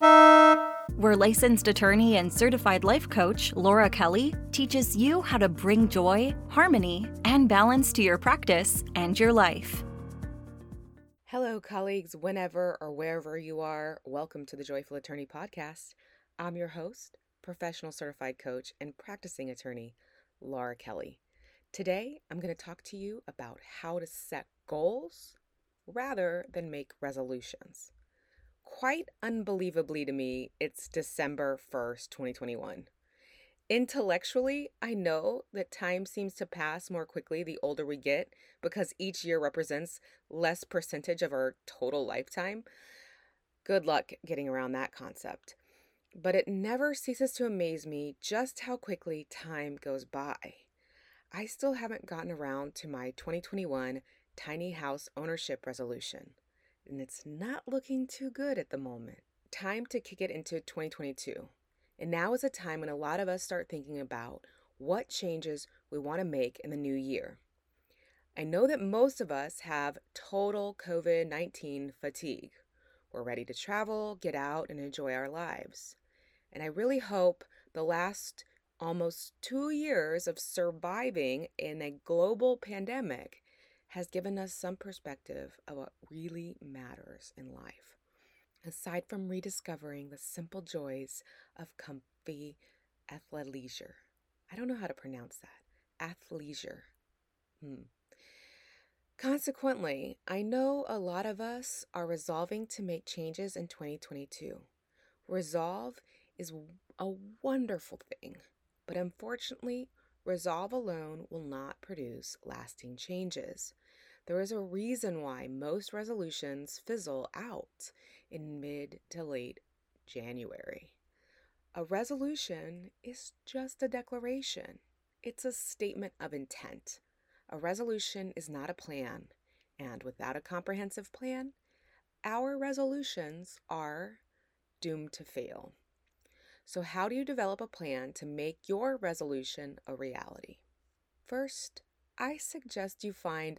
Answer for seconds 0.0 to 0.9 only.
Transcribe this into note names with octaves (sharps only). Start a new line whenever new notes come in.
D#4 E5